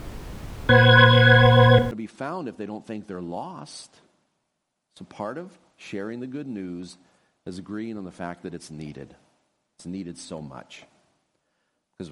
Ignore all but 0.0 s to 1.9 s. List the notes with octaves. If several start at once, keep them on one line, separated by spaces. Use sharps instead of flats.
A#2 B4 C5 F#5 G#6